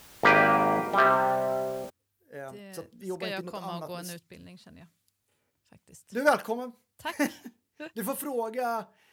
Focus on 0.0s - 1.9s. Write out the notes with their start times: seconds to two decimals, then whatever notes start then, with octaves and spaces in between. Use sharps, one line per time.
0.23 G#1 A#3 G4 B4
0.93 C3 G3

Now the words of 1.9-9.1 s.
Eh, det så vi jobbar ska jag komma och gå en utbildning känner jag. Faktiskt. Du är välkommen. Tack. du får fråga